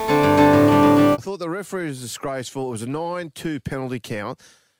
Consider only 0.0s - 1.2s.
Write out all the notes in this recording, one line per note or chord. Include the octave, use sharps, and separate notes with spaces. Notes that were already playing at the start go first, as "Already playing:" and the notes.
Already playing: A3 E4
D3 C4 A4
G2
D3 C4 A4
A2
G3 D4
A2
G3 D4